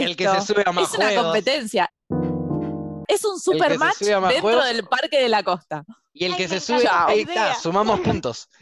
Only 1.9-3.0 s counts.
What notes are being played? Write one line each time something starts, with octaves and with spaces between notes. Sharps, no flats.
F2 D#3 B3 D4 F4
D#3 G#3 D4 F4